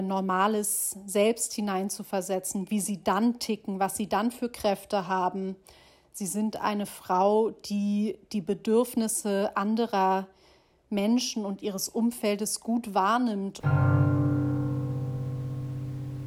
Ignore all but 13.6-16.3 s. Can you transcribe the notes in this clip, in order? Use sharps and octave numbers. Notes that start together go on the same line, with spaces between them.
G1 C3 F6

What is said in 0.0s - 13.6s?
normales Selbst hineinzuversetzen, wie sie dann ticken, was sie dann für Kräfte haben. Sie sind eine Frau, die die Bedürfnisse anderer Menschen und ihres Umfeldes gut wahrnimmt